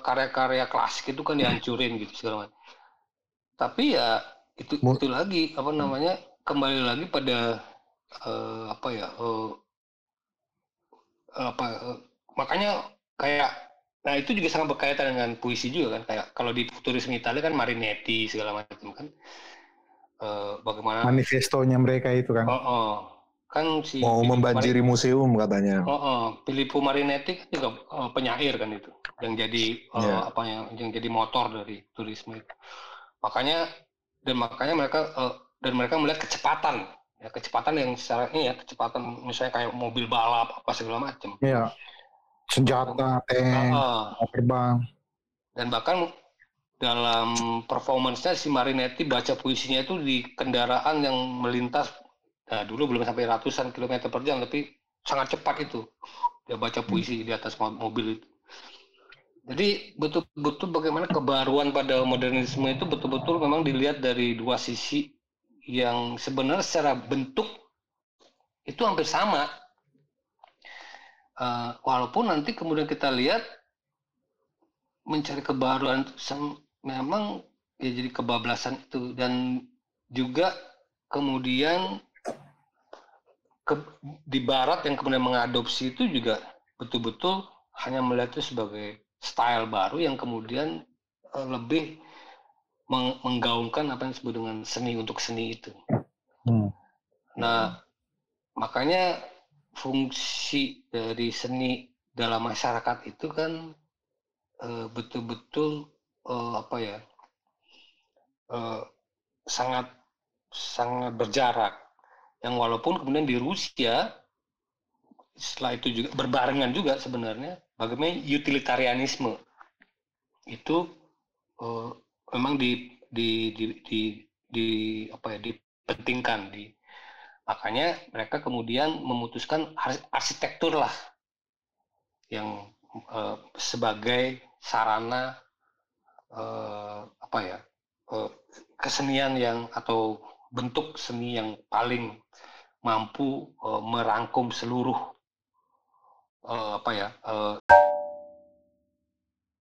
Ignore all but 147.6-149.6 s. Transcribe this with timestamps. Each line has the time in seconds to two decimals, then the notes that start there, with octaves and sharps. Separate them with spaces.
147.69 D5 F#5 G#5 A#5 G6